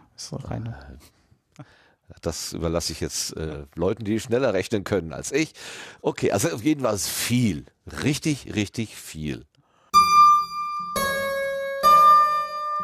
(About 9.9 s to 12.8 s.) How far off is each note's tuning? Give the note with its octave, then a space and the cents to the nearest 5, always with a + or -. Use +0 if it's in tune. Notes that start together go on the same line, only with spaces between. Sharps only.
D6 +25
C#5 -15
D5 +30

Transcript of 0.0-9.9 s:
So rein. Das überlasse ich jetzt äh, Leuten, die schneller rechnen können als ich. Okay, also auf jeden Fall ist viel. Richtig, richtig viel.